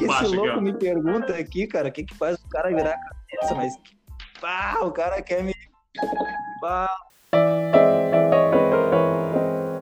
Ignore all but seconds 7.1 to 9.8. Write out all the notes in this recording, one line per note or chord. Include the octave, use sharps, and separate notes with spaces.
E3 D5 E5
G#3 C4 D5 E5
E3 D5 E5
C#5 D#5
G#3 C4 B4 C#5
A#4 C5
E3 B4 C#5
G#3 C4